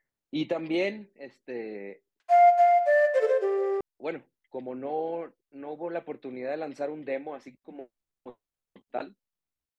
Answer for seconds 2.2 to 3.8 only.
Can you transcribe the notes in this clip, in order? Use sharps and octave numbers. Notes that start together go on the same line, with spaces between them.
F5
F5
D5
C5
A4
C5
G4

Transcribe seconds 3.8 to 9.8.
bueno, como no, no hubo la oportunidad de lanzar un demo así como tal,